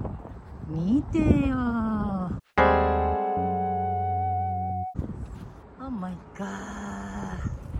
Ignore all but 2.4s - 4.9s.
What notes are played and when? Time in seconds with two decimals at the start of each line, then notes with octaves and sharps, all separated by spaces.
2.58 D#2 G3 G#3 C4 G#4 A4 F#5
3.37 F#2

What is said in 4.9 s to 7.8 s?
Oh my god